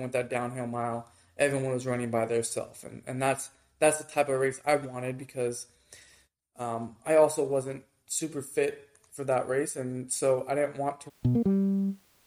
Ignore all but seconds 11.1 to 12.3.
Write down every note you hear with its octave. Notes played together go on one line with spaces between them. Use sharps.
B2
A#3
G3